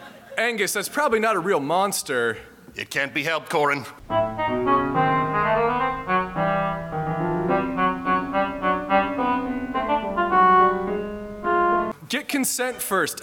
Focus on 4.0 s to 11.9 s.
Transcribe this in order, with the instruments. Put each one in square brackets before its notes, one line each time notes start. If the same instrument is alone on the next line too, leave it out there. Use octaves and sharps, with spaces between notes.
[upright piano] A2 [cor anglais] E4
[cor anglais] D#4
[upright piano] B2
[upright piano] C#3 [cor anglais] C#4
[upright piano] D#3 [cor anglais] C4
[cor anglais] G#3
A3
A#3
B3
C4
F#3
[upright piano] E3 [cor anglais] G3
[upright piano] D#3
E3
F3
F#3
[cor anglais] G3 [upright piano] C4
[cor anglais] F#3
[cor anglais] F#3 [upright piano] C#4
[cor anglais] G3
[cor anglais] F#3 [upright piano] D4
[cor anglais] G3 [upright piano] C#4
[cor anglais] B3 [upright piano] C4
[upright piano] B3
[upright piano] A3 [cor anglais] C4
[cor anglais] D4
[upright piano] G3
[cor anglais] F4
[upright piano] F#3 [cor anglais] F#4
[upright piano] G3
G#3
[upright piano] G#3 [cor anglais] F4
[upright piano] A3